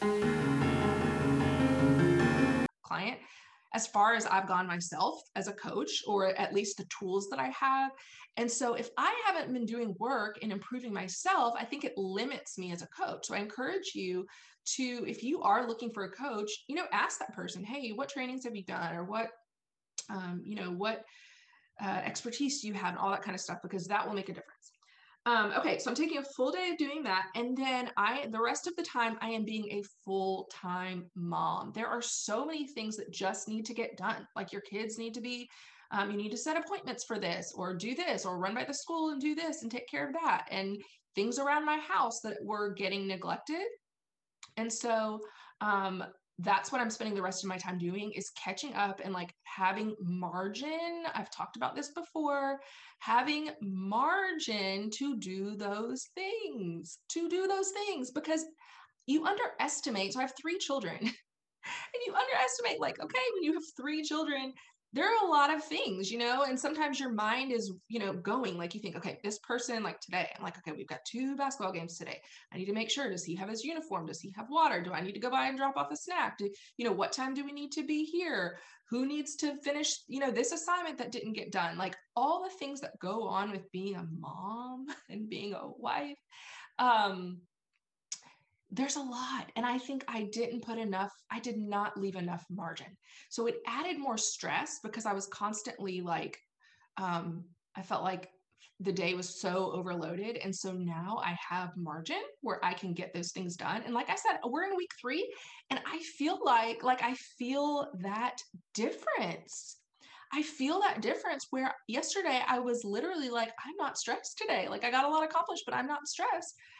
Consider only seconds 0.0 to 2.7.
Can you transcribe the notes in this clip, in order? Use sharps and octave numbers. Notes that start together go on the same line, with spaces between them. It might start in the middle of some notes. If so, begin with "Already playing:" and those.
G#3
D#2
C#3
F1
G#3
D#2
C#3
F1
C4
C#3
F3
D#2
C4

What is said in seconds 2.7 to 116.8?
client as far as I've gone myself as a coach, or at least the tools that I have. And so if I haven't been doing work and improving myself, I think it limits me as a coach. So I encourage you to, if you are looking for a coach, you know, ask that person, hey, what trainings have you done? Or what, um, you know, what uh, expertise do you have and all that kind of stuff, because that will make a difference. Um, okay, so I'm taking a full day of doing that. And then I, the rest of the time, I am being a full time mom. There are so many things that just need to get done. Like your kids need to be, um, you need to set appointments for this or do this or run by the school and do this and take care of that. And things around my house that were getting neglected. And so um, that's what I'm spending the rest of my time doing is catching up and like having margin. I've talked about this before, having margin to do those things, to do those things because you underestimate. So I have three children. and you underestimate like okay when you have three children there are a lot of things, you know, and sometimes your mind is, you know, going like you think, okay, this person, like today, I'm like, okay, we've got two basketball games today. I need to make sure, does he have his uniform? Does he have water? Do I need to go by and drop off a snack? Do, you know, what time do we need to be here? Who needs to finish, you know, this assignment that didn't get done? Like all the things that go on with being a mom and being a wife. Um, there's a lot. And I think I didn't put enough, I did not leave enough margin. So it added more stress because I was constantly like, um, I felt like the day was so overloaded. And so now I have margin where I can get those things done. And like I said, we're in week three and I feel like, like I feel that difference. I feel that difference where yesterday I was literally like, I'm not stressed today. Like I got a lot accomplished, but I'm not stressed